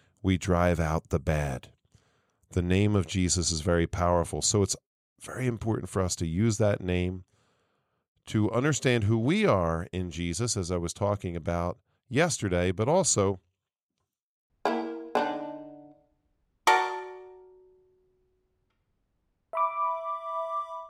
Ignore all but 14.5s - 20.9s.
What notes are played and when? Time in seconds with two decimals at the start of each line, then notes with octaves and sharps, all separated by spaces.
14.65 A#3 E4 A#4
15.15 D3 D4 D#4
16.67 F#4 A#4 D5 A5
19.53 E5 B5 D6